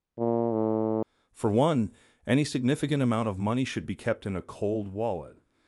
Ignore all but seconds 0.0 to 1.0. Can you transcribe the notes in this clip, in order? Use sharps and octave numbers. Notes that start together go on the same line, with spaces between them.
A#2
A2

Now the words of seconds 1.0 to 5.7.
For one, any significant amount of money should be kept in a cold wallet